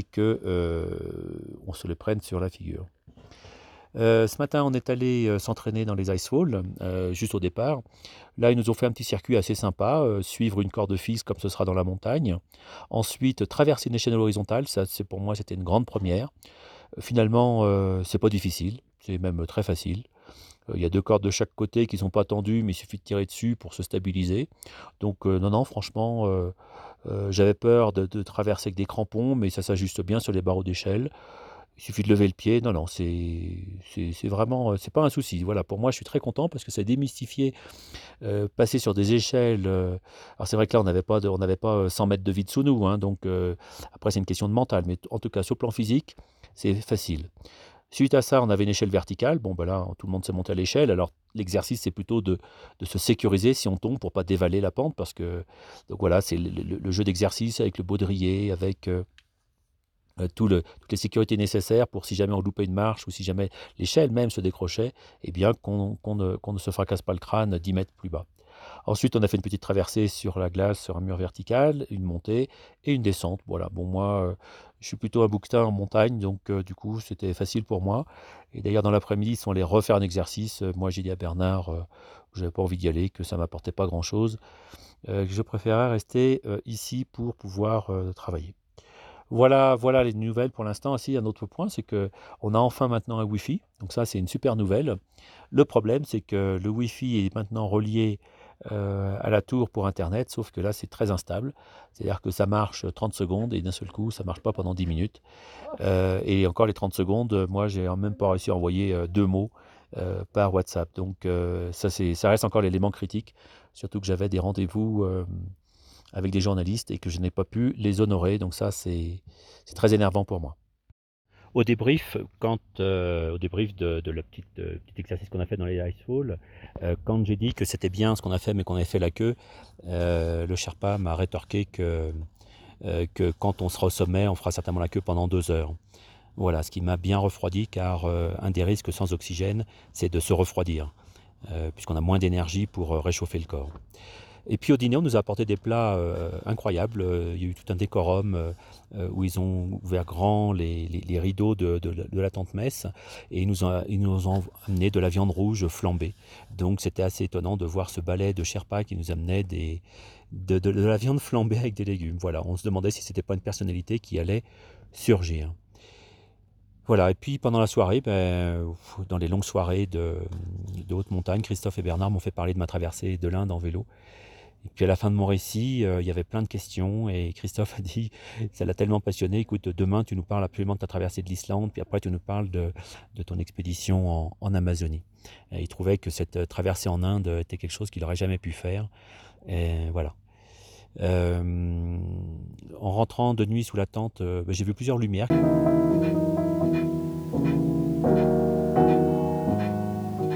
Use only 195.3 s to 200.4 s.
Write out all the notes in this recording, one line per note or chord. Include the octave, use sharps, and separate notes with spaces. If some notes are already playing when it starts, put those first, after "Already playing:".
Already playing: D#2 C#3 E3 E4
D#4
E4
F#2 E3 D#4
D#4
E4
E2 D#3 F#3 E4
D#2 C#3 E3
D#2 D#3 F#3
E2 D#3 F#3 F#4
G#2 F#3
D#3 F#4